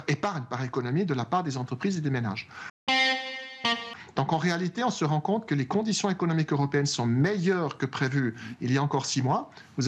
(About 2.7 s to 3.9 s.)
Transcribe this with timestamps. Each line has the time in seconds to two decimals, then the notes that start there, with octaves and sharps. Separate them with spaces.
2.88 C4
3.65 A#3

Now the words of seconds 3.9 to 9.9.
Donc en réalité, on se rend compte que les conditions économiques européennes sont meilleures que prévu il y a encore six mois. Vous